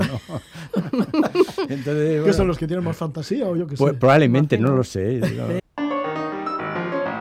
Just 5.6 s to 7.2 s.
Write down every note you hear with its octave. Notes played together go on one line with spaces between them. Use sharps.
D4
C#5
D#3
D#4
G3
E6
G#1
F3
C#4
A1